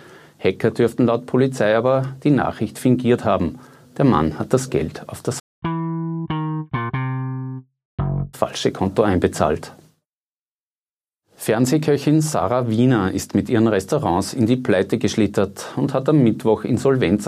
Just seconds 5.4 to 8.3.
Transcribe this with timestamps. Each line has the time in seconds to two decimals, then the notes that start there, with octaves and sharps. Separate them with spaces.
5.64 E3
6.30 D#3
6.74 A#2
6.93 C3
7.99 F#1